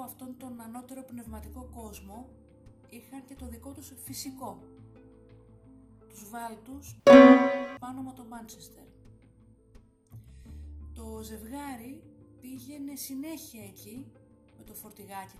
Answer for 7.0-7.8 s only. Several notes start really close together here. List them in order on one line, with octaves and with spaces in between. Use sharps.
C#5 B3 C4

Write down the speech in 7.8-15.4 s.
πάνω από το Μάντσεστερ. Το ζευγάρι πήγαινε συνέχεια εκεί με το φορτηγάκι